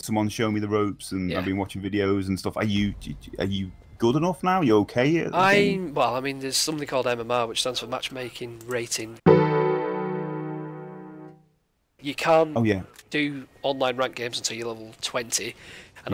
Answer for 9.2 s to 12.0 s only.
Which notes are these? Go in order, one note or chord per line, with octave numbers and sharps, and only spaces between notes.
D#3 F#3 A4 B4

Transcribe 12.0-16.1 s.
You can't Oh yeah. do online ranked games until you're level 20, and Mm-hmm.